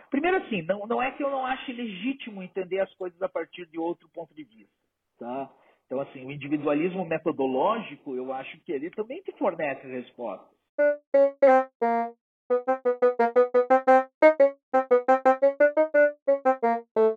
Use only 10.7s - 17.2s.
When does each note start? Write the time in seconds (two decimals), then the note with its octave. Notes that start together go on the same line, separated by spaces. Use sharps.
10.79 D4
11.14 C#4
11.42 C#4
11.48 C4
11.82 A#3
12.50 B3
12.68 C4
12.85 B3
13.02 B3
13.19 A#3
13.36 B3
13.54 B3
13.70 C4
13.87 C4
14.22 D#4
14.39 C#4
14.74 C4
14.91 B3
15.08 C4
15.25 C4
15.42 C#4
15.60 D4
15.77 D#4
15.94 D4
16.28 C#4
16.45 C4
16.63 A#3
16.96 A3